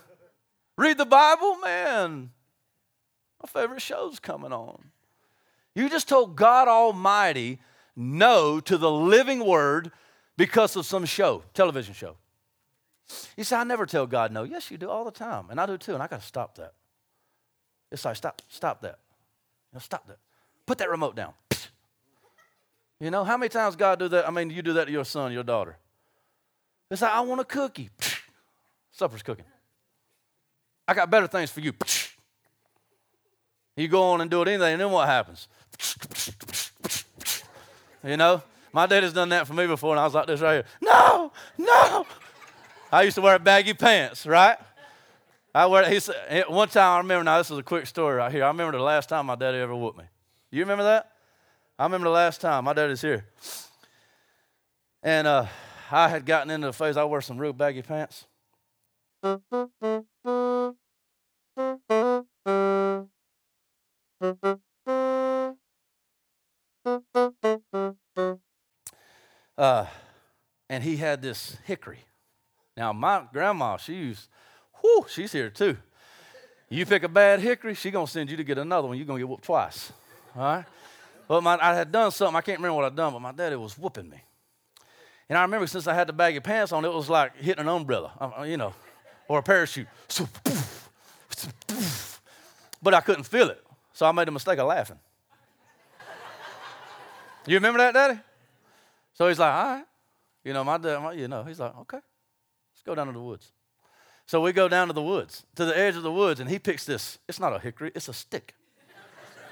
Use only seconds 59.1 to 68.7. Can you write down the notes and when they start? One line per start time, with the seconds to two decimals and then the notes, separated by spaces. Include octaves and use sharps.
59.24 G3
59.53 B3
59.83 A3
60.26 B3
61.58 C4
61.90 A3
62.03 B3
62.47 G3
64.22 F#3
64.44 G3
64.88 C4
66.86 B3
67.16 B3
67.44 A3
67.74 G3
68.17 F#3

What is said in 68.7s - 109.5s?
uh, and he had this hickory now, my grandma, she's, whoo, she's here too. You pick a bad hickory, she's going to send you to get another one. You're going to get whooped twice. All right? But my, I had done something, I can't remember what I'd done, but my daddy was whooping me. And I remember since I had the baggy pants on, it was like hitting an umbrella, uh, uh, you know, or a parachute. But I couldn't feel it. So I made a mistake of laughing. You remember that, Daddy? So he's like, all right. You know, my dad, my, you know, he's like, okay go down to the woods. So we go down to the woods, to the edge of the woods, and he picks this. It's not a hickory, it's a stick.